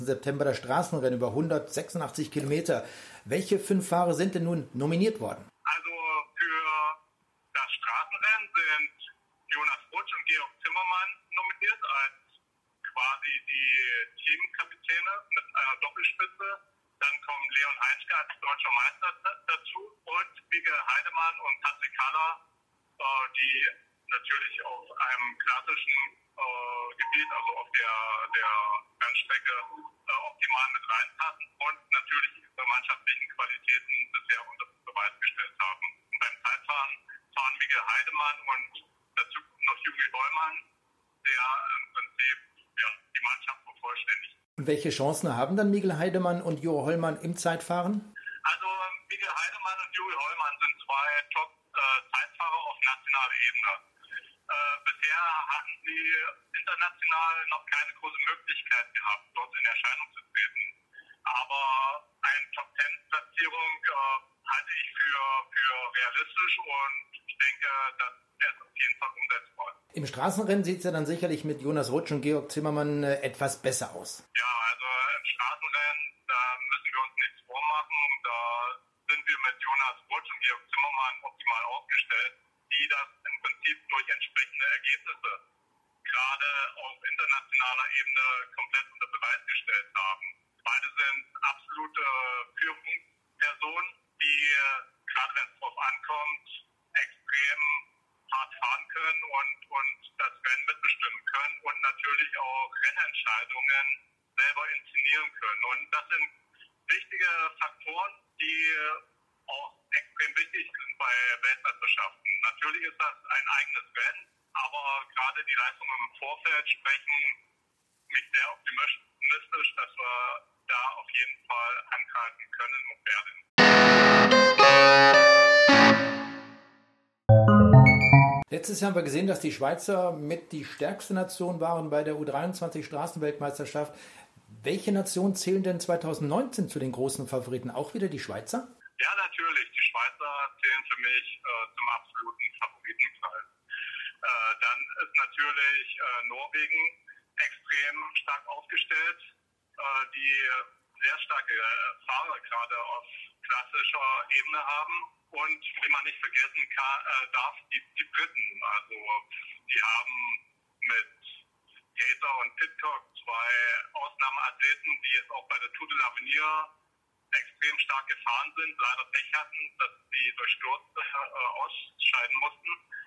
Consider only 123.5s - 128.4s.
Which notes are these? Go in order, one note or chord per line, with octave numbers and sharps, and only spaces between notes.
G#3 B3
C5
G#4 C#5
D5
A2 C#4
A2
G#3
F2
C3
C#7
D7
C#3
C#3